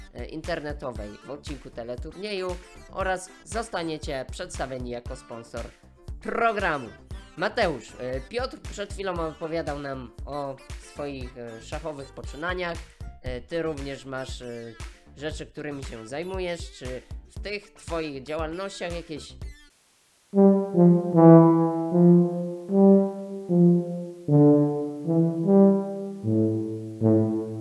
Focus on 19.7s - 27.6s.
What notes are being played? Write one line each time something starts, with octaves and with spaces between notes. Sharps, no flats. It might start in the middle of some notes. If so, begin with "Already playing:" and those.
G3
F3
E3
F3
G3
F3
D3
E3
G3
A2
A2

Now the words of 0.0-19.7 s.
e, internetowej w odcinku teleturnieju oraz zostaniecie przedstawieni jako sponsor programu. Mateusz, e, Piotr przed chwilą opowiadał nam o swoich e, szachowych poczynaniach. E, Ty również masz rzeczy, którymi się zajmujesz. Czy w tych Twoich działalnościach jakieś